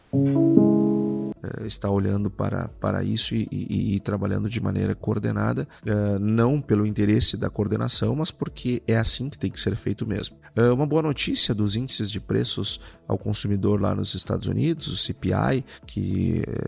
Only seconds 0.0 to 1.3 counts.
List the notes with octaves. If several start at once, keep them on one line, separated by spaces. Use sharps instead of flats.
C#3
E4
G#3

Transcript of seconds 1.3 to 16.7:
está olhando para, para isso e, e, e trabalhando de maneira coordenada, não pelo interesse da coordenação, mas porque é assim que tem que ser feito mesmo. Uma boa notícia dos índices de preços ao consumidor lá nos Estados Unidos, o CPI, que